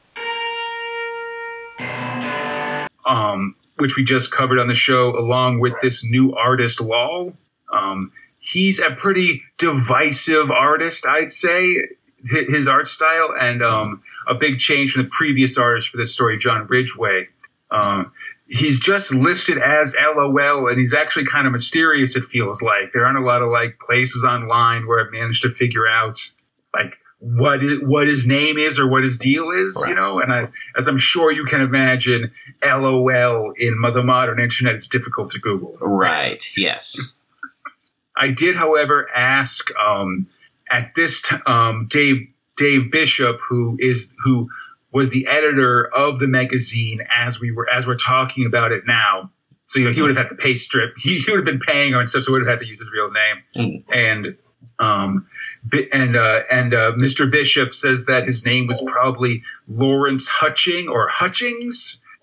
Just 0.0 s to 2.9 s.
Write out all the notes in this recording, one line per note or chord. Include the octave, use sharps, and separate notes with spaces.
A#4
B2 C5
D3 B3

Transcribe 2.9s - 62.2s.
um, which we just covered on the show, along with this new artist, Lol. Um, he's a pretty divisive artist, I'd say, his art style, and um, a big change from the previous artist for this story, John Ridgway. Um, he's just listed as LOL, and he's actually kind of mysterious. It feels like there aren't a lot of like places online where I've managed to figure out like what is, what his name is or what his deal is, you know. And I, as I'm sure you can imagine, LOL in the modern internet is difficult to Google. Right. Yes. I did, however, ask um, at this t- um, Dave Dave Bishop, who is who was the editor of the magazine as we were as we're talking about it now. So you know he would have had to pay strip. He, he would have been paying on stuff, so would have had to use his real name. And um, and uh, and uh, Mr. Bishop says that his name was probably Lawrence Hutching or Hutchings,